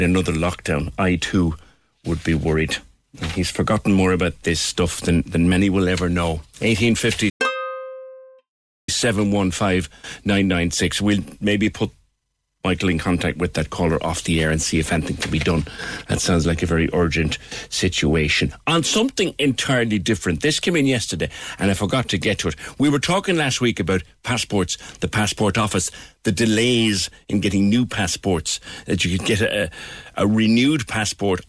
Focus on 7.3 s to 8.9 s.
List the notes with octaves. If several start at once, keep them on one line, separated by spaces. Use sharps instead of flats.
C5 D#6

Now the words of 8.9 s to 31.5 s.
715 996. We'll maybe put Michael in contact with that caller off the air and see if anything can be done. That sounds like a very urgent situation. On something entirely different, this came in yesterday and I forgot to get to it. We were talking last week about passports, the passport office, the delays in getting new passports, that you could get a, a renewed passport